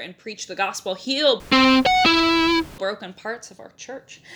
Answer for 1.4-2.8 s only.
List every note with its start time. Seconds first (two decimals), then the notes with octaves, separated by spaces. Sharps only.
1.52 C4
1.86 F#5
2.06 E4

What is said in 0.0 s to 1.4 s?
and preach the gospel. Heal